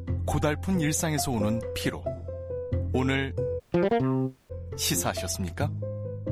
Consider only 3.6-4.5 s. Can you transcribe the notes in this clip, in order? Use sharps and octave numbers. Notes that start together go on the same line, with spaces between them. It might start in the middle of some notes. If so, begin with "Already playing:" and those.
F3
G3
A#3
C3